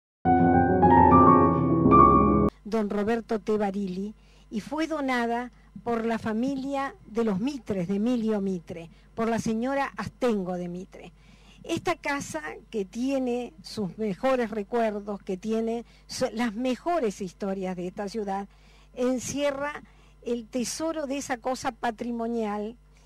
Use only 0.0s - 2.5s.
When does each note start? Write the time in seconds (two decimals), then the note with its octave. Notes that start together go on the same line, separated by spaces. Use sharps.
0.25 F2 F#5
0.40 F2 F#5
0.53 F2 G5
0.68 F#3
0.82 F2 G#5
0.90 A#5
0.97 F2 A5
1.11 F2 D6
1.27 F2 C#6
1.41 E3
1.55 C3
1.70 E3
1.85 C#2
1.91 D6
1.99 E3 C#6
2.13 G#3
2.28 E3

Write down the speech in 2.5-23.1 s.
Don Roberto T. Y fue donada por la familia de los Mitres, de Emilio Mitre, por la señora Astengo de Mitre. Esta casa que tiene sus mejores recuerdos, que tiene las mejores historias de esta ciudad, encierra el tesoro de esa cosa patrimonial